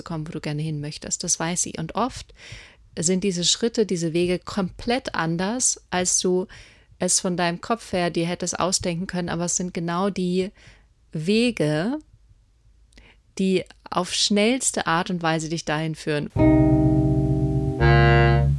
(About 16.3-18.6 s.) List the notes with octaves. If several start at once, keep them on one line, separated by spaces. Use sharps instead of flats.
F#1 B1 C3 D#4
C#2 A#2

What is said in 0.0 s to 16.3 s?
kommen, wo du gerne hin möchtest. Das weiß sie. Und oft sind diese Schritte, diese Wege komplett anders, als du es von deinem Kopf her dir hättest ausdenken können. Aber es sind genau die Wege, die auf schnellste Art und Weise dich dahin führen,